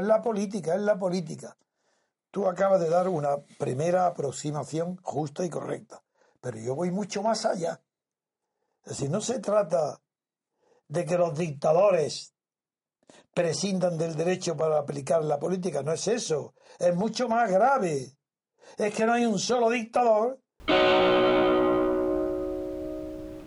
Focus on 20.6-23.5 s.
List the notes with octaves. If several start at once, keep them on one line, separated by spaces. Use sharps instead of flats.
D#4 F#4 C#5 D#5